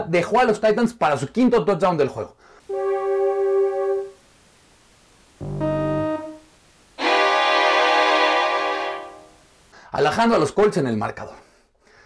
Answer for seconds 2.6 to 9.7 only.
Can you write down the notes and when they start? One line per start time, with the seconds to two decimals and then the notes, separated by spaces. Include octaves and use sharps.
2.69 G4 C#5
5.41 G1
5.61 D#4
6.99 D#4 F4 G4 B4 C#5 G#5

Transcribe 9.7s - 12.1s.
alajando a los Colts en el marcador.